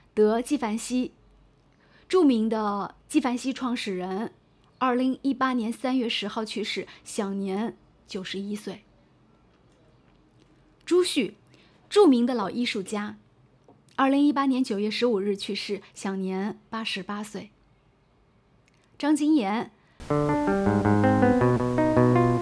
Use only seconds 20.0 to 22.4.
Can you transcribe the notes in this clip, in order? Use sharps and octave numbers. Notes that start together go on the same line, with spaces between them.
D3
D4
G3
G#2
G#2
C4
B3
B2
B2
D#4
B2
F4